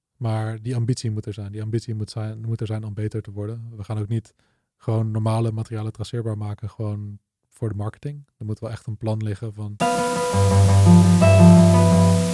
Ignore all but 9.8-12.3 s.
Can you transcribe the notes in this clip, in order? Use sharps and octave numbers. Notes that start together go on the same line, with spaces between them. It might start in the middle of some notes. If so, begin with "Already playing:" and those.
B3 F5
B3
B3
G2
G2
G2
F3
F3
G2 E5
F3
G2
B3
G2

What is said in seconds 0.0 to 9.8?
Maar die ambitie moet er zijn. Die ambitie moet, zijn, moet er zijn om beter te worden. We gaan ook niet gewoon normale materialen traceerbaar maken, gewoon voor de marketing. Er moet wel echt een plan liggen van